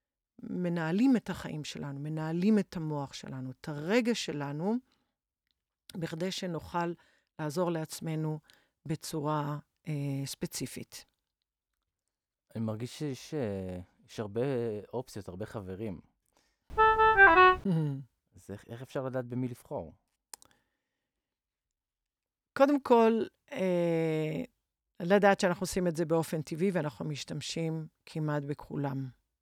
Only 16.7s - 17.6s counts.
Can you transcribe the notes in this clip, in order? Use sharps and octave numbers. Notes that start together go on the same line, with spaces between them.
A4
A4
G4
E4
F#4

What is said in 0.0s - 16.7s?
מנהלים את החיים שלנו, מנהלים את המוח שלנו, את הרגש שלנו, בכדי שנוכל לעזור לעצמנו בצורה אה, ספציפית. אני מרגיש שיש יש הרבה אופציות, הרבה חברים.